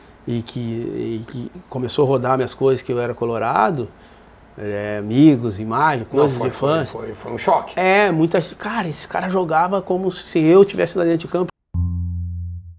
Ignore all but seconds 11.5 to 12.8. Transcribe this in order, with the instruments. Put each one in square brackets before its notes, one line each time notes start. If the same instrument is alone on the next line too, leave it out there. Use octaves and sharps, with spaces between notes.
[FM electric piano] F2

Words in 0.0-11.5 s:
e que, e que começou a rodar minhas coisas que eu era colorado, eh, amigos, imagem, Não, coisas foi, de foi, fã. foi, foi um choque. É, muita gente, cara, esse cara jogava como se eu tivesse lá dentro de campo,